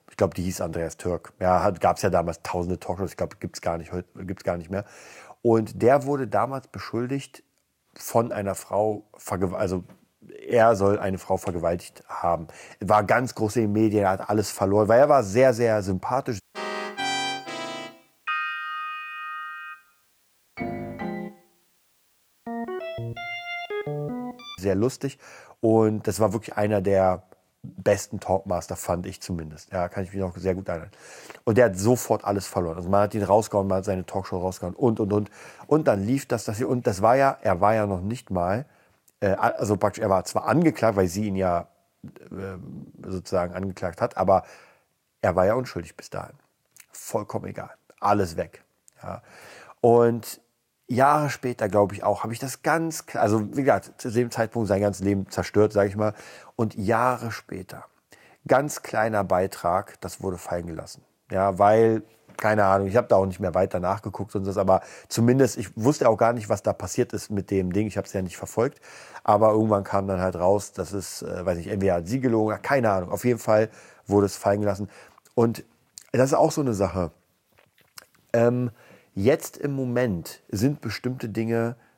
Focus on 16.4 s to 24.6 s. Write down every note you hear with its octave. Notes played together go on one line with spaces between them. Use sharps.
F#3 G#3 B3 C4 D#4 G4
F#2 C#3 B3 B4 G5
A#2 D3 C4 D#4 E4
D#6 F6 G6 A#6 D#7
G#1 E2 F4 B6 C#7
F3 G#3 G5 B6
A#3
F#4
E5
A#2
F5
G#4
D3
B3
D6